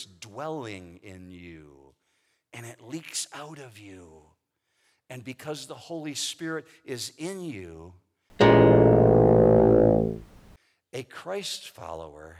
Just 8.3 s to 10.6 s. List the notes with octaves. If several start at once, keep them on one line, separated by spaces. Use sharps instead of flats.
A1 A#2 G#3